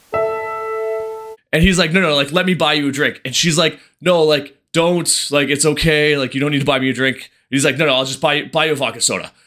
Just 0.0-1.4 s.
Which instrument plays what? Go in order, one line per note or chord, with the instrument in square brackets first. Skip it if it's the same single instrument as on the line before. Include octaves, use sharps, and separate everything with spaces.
[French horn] A4 [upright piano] E5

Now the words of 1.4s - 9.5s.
And he's like, no, no, like, let me buy you a drink. And she's like, no, like, don't, like, it's okay. Like, you don't need to buy me a drink. And he's like, no, no, I'll just buy, buy you a vodka soda.